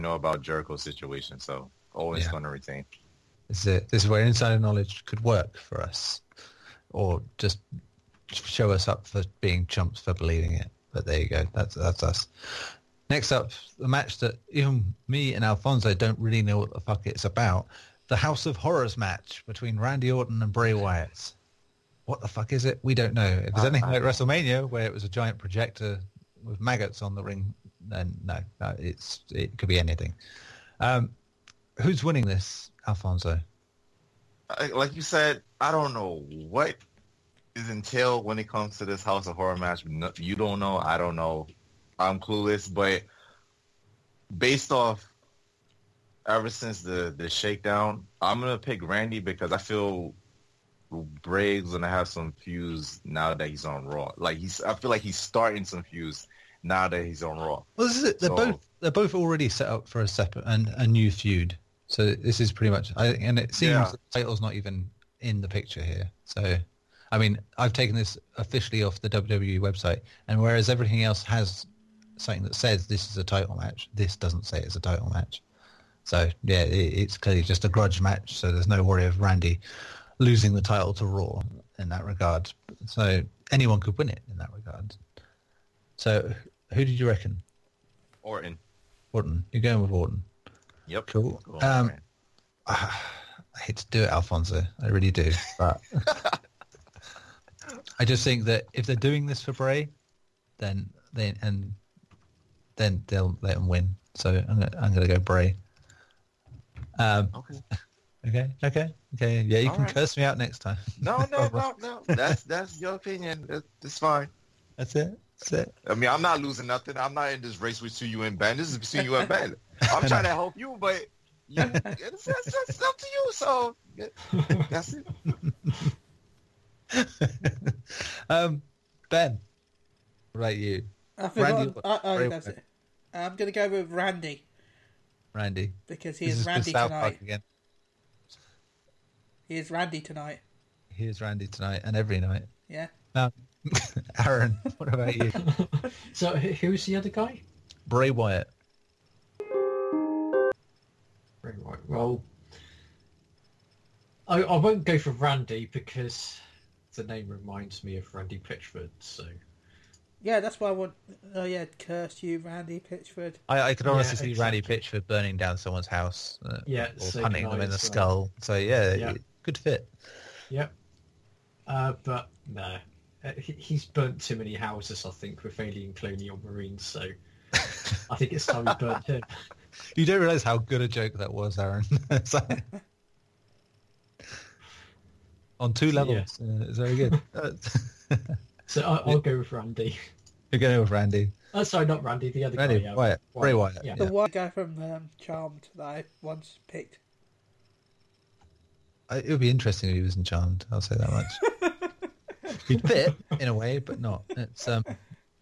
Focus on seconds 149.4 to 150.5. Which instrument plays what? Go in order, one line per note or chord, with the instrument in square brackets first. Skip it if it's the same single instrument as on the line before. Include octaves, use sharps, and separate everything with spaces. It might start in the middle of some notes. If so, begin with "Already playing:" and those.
Already playing: [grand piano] G#4
[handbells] G4 C5
D#4
G4 C5